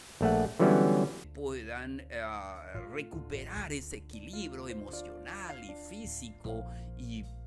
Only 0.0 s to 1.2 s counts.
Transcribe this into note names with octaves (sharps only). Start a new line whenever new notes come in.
A#1 A3 F#5
D3 E3 F#3 G3 B3 C#4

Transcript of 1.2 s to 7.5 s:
puedan eh, recuperar ese equilibrio emocional y físico y